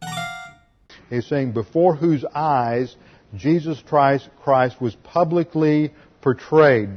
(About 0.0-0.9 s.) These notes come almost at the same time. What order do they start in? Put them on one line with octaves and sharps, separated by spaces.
F#5 A#5 D6 F5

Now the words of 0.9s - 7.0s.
he's saying, before whose eyes Jesus Christ, Christ was publicly portrayed.